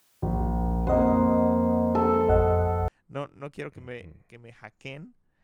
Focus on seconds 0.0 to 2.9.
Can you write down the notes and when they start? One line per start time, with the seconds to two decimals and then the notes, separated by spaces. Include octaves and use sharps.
0.22 A#1
0.87 F2 A#3 C5 D#5 F#5
1.95 A4
2.29 A1 F2 D#5 F#5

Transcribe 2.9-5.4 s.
No, no quiero que me, que me hackeen.